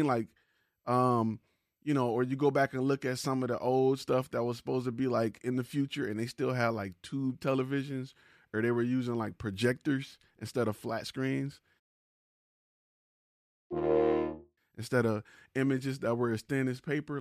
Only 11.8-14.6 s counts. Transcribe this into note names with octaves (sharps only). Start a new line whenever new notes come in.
D#2 F4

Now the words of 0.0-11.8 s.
Like um you know, or you go back and look at some of the old stuff that was supposed to be like in the future and they still had like tube televisions or they were using like projectors instead of flat screens,